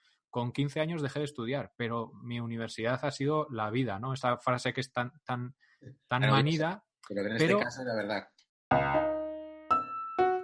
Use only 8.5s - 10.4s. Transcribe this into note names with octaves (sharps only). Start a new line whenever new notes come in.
C#2
D#4
E6
F#4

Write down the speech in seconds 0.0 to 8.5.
Con 15 años dejé de estudiar, pero mi universidad ha sido la vida, ¿no? Esta frase que es tan, tan, tan manida. Pero en este caso la verdad.